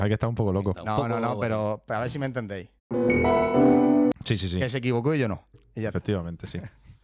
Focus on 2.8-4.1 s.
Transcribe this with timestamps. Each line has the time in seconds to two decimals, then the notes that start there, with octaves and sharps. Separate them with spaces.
2.91 A#2 B3
3.08 E1 C#7
3.24 E5 F#5 B5
3.54 C3 B3 D4 G4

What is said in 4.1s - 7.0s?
Sí, sí, sí. Que se equivocó y yo no. Y ya está. Efectivamente, sí.